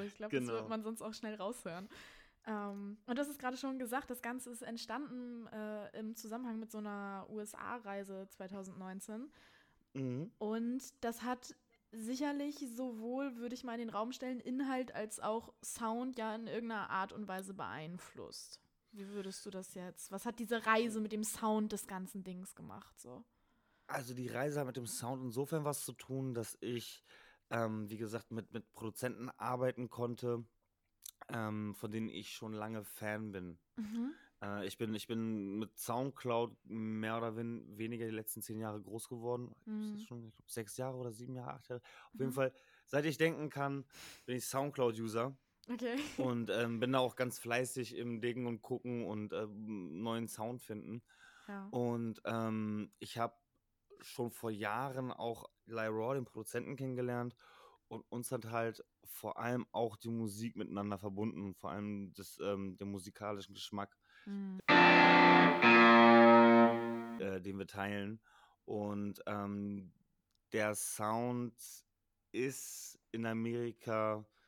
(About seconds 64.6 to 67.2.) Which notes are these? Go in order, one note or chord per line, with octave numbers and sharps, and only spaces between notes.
F2 D4
A#2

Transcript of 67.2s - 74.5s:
äh, den wir teilen. Und ähm, der Sound ist in Amerika,